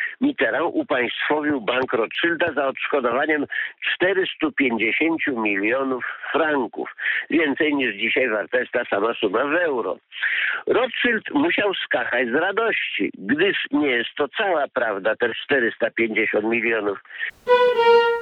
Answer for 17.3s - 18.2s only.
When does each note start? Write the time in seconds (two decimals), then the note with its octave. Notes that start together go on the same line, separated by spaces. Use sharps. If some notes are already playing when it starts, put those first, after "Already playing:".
17.49 B4
17.77 A#4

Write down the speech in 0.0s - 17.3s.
Mitterrand upaństwowił bank Rothschilda za odszkodowaniem 450 milionów franków. Więcej niż dzisiaj warta jest ta sama suma w euro. Rothschild musiał skakać z radości, gdyż nie jest to cała prawda, te 450 milionów.